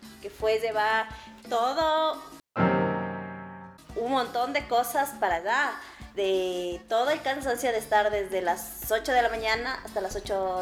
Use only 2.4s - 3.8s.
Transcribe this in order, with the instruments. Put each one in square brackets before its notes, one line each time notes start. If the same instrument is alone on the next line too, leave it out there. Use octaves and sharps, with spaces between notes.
[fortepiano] F#2 C3 D#3 A#3 C4 E6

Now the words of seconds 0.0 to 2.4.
que fue llevar todo